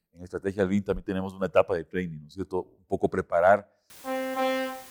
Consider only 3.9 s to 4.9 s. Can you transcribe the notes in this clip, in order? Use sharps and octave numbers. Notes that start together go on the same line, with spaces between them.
C4
C4